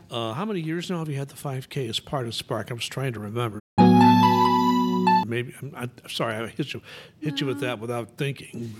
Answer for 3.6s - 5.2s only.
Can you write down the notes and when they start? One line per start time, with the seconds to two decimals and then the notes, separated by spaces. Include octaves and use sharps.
3.78 A2 F#3 B3 F#4 G#5
4.01 A5
4.23 B5
4.45 B5
5.07 A5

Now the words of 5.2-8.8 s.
Maybe I'm, I'm sorry, I hit you hit you with that without thinking.